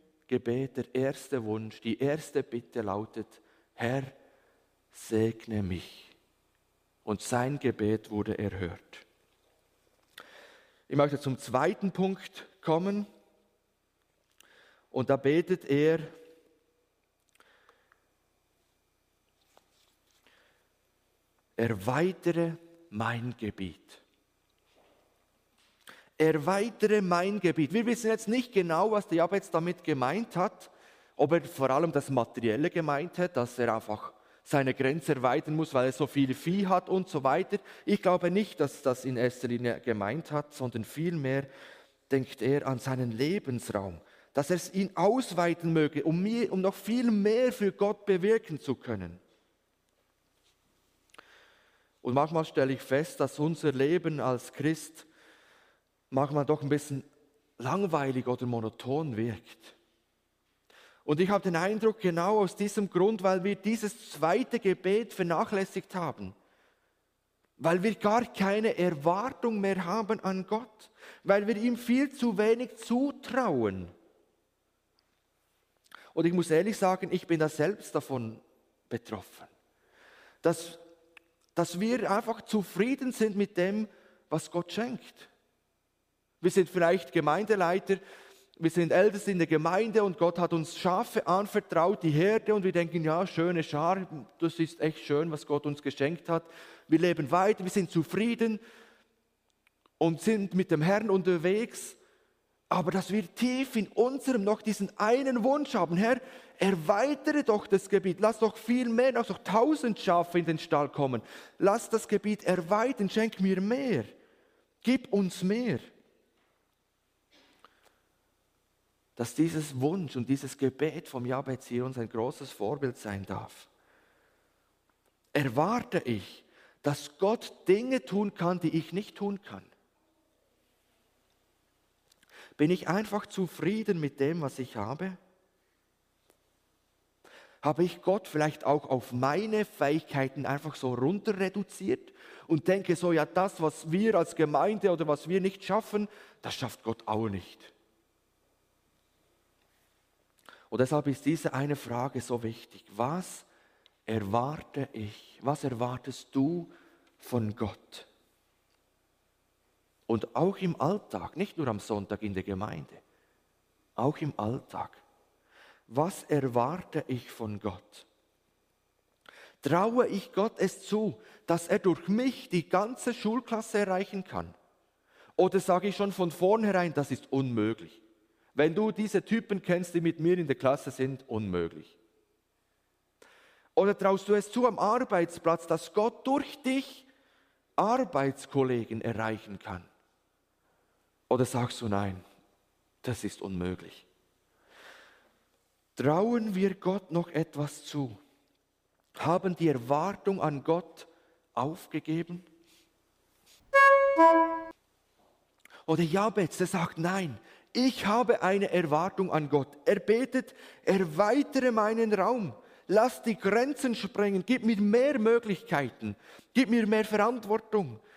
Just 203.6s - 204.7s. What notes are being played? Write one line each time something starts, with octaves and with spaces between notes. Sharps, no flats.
C#5
E4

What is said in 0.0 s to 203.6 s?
Gebet, der erste Wunsch, die erste Bitte lautet, Herr, segne mich. Und sein Gebet wurde erhört. Ich möchte zum zweiten Punkt kommen. Und da betet er, erweitere mein Gebiet. Erweitere mein Gebiet. Wir wissen jetzt nicht genau, was der Jabez damit gemeint hat, ob er vor allem das Materielle gemeint hat, dass er einfach seine Grenze erweitern muss, weil er so viel Vieh hat und so weiter. Ich glaube nicht, dass das in erster Linie gemeint hat, sondern vielmehr denkt er an seinen Lebensraum, dass er ihn ausweiten möge, um, mir, um noch viel mehr für Gott bewirken zu können. Und manchmal stelle ich fest, dass unser Leben als Christ manchmal doch ein bisschen langweilig oder monoton wirkt. Und ich habe den Eindruck, genau aus diesem Grund, weil wir dieses zweite Gebet vernachlässigt haben, weil wir gar keine Erwartung mehr haben an Gott, weil wir ihm viel zu wenig zutrauen. Und ich muss ehrlich sagen, ich bin da selbst davon betroffen, dass, dass wir einfach zufrieden sind mit dem, was Gott schenkt. Wir sind vielleicht Gemeindeleiter, wir sind Älteste in der Gemeinde und Gott hat uns Schafe anvertraut, die Herde, und wir denken, ja, schöne Schar, das ist echt schön, was Gott uns geschenkt hat. Wir leben weiter, wir sind zufrieden und sind mit dem Herrn unterwegs. Aber dass wir tief in unserem noch diesen einen Wunsch haben, Herr, erweitere doch das Gebiet, lass doch viel mehr, lass doch tausend Schafe in den Stall kommen, lass das Gebiet erweitern, schenk mir mehr, gib uns mehr. Dass dieses Wunsch und dieses Gebet vom Jabez hier uns ein großes Vorbild sein darf. Erwarte ich, dass Gott Dinge tun kann, die ich nicht tun kann? Bin ich einfach zufrieden mit dem, was ich habe? Habe ich Gott vielleicht auch auf meine Fähigkeiten einfach so runter reduziert und denke so, ja, das, was wir als Gemeinde oder was wir nicht schaffen, das schafft Gott auch nicht. Und deshalb ist diese eine Frage so wichtig. Was erwarte ich? Was erwartest du von Gott? Und auch im Alltag, nicht nur am Sonntag in der Gemeinde, auch im Alltag. Was erwarte ich von Gott? Traue ich Gott es zu, dass er durch mich die ganze Schulklasse erreichen kann? Oder sage ich schon von vornherein, das ist unmöglich? Wenn du diese Typen kennst, die mit mir in der Klasse sind, unmöglich. Oder traust du es zu am Arbeitsplatz, dass Gott durch dich Arbeitskollegen erreichen kann? Oder sagst du nein, das ist unmöglich? Trauen wir Gott noch etwas zu? Haben die Erwartung an Gott aufgegeben?